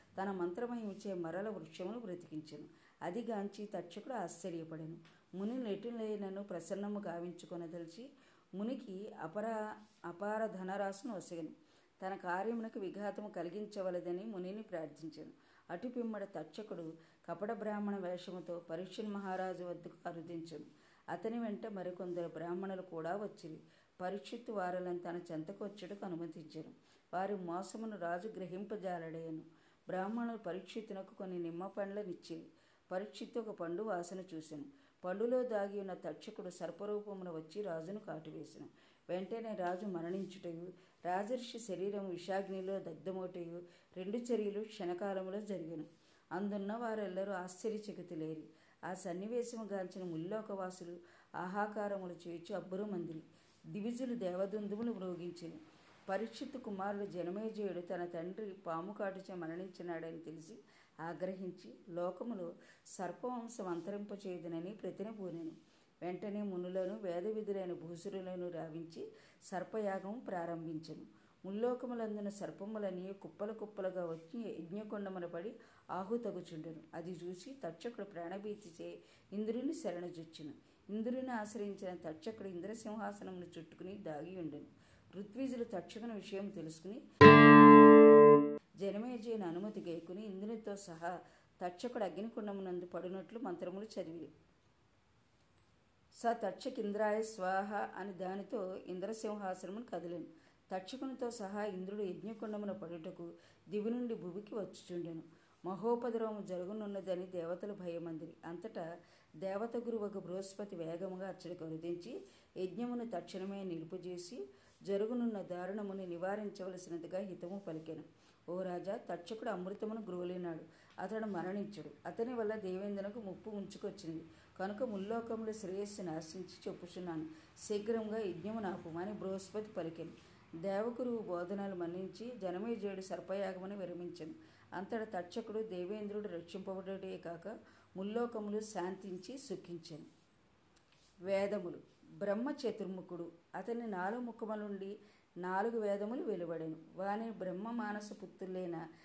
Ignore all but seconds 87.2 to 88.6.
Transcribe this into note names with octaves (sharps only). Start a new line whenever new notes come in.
D3 A3